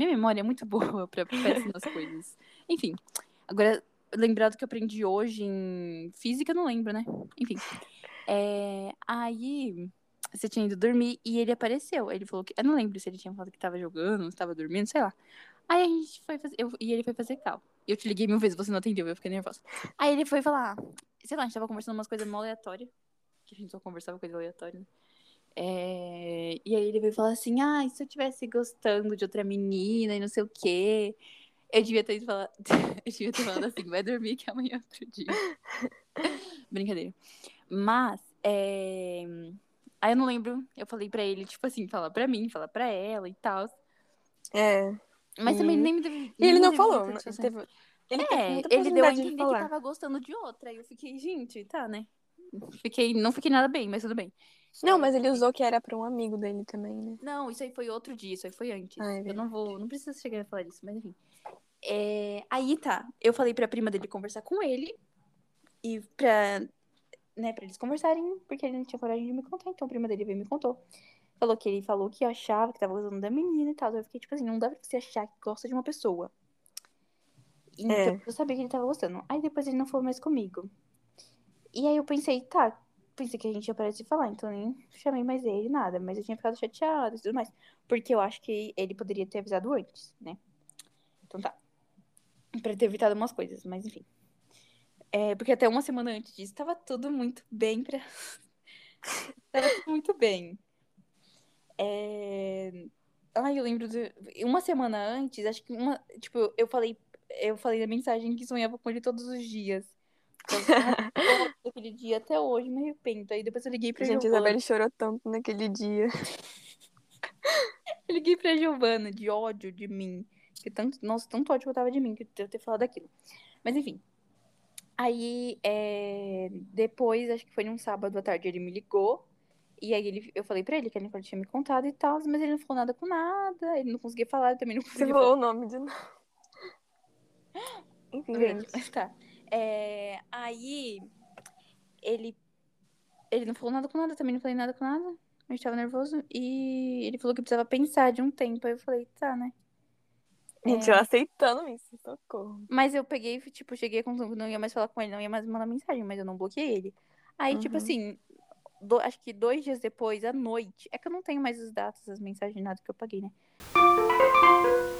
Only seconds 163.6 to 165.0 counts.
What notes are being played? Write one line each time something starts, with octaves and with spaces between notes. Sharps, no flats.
F4 D6
A4
B5
C5
D6
F4 C6
B4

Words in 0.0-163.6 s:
Minha memória é muito boa pra péssimas coisas. Enfim. Agora, lembrado que eu aprendi hoje em física, não lembro, né? Enfim. É, aí. Você tinha ido dormir e ele apareceu. Ele falou que. Eu não lembro se ele tinha falado que tava jogando, se tava dormindo, sei lá. Aí a gente foi fazer. eu- e ele foi fazer cal. Eu te liguei mil vezes, você não atendeu, eu fiquei nervosa. Aí ele foi falar. Sei lá, a gente tava conversando umas coisas mó aleatórias. Que a gente só conversava coisa aleatória. né? É, E aí ele veio falar assim: ah, e se eu tivesse gostando de outra menina e não sei o quê. Eu devia ter falado, eu devia ter falado assim, vai dormir que amanhã é outro dia. Brincadeira. Mas, é... aí eu não lembro, eu falei pra ele, tipo assim, falar pra mim, falar pra ela e tal. É. Mas E- também nem me. E nem ele não falou. não- satisfação. teve- Ele É, ele deu a oportunidade de entender que tava gostando de outra. Aí eu fiquei, gente, tá, né? Fiquei, não fiquei nada bem, mas tudo bem. Não, mas ele usou que era pra um amigo dele também, né? Não, isso aí foi outro dia, isso aí foi antes. Ah, é eu não vou, não preciso chegar a falar disso, mas enfim. É, aí tá, eu falei pra prima dele conversar com ele e pra, né, pra eles conversarem, porque ele não tinha coragem de me contar, então a prima dele veio e me contou. Falou que ele falou que achava que tava gostando da menina e tal. Eu fiquei tipo assim, não dá pra você achar que gosta de uma pessoa. Então, É. eu sabia que ele tava gostando. Aí depois ele não falou mais comigo. E aí eu pensei, tá, pensei que a gente ia parar de falar, então nem chamei mais ele, nada. Mas eu tinha ficado chateada e tudo mais. Porque eu acho que ele poderia ter avisado antes, né? Então tá. Pra ter evitado umas coisas, mas enfim. É, porque até uma semana antes disso tava tudo muito bem pra. tava tudo muito bem. É... Ai, eu lembro de. Uma semana antes, acho que uma. Tipo, eu falei. Eu falei na mensagem que sonhava com ele todos os dias. Todo aquele dia até hoje, me arrependo. Aí depois eu liguei pra Gente, Giovana. Isabelle chorou tanto naquele dia. Eu liguei pra Giovana de ódio de mim. Que tanto, nossa, tanto ódio eu tava de mim, que eu ter falado aquilo. Mas enfim. Aí, é, depois, acho que foi num sábado à tarde, ele me ligou. E aí ele, eu falei pra ele que a Nicole tinha me contado e tal, mas ele não falou nada com nada, ele não conseguia falar, eu também não Você conseguia falou o nome de novo. Enfim, falar. gente. Mas tá. É, aí, ele, ele não falou nada com nada, também não falei nada com nada. A gente tava nervoso. E ele falou que precisava pensar de um tempo. Aí eu falei, tá, né? Gente, eu aceitando isso, socorro. Mas eu peguei, tipo, cheguei à conclusão que não ia mais falar com ele, não ia mais mandar mensagem, mas eu não bloqueei ele. Aí, tipo Uhum. assim, do- acho que dois dias depois, à noite, é que eu não tenho mais os dados, as mensagens, nada que eu paguei, né?